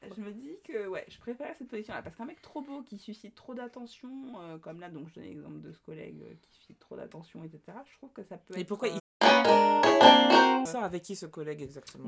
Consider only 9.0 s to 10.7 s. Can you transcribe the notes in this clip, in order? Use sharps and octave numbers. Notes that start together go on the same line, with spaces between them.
A#3 B3 C#4
G#3 D4 A#4
E4 G#4 C#5
A#3 C4 D4
F#4 A#4 C5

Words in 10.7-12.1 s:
sort avec qui ce collègue exactement?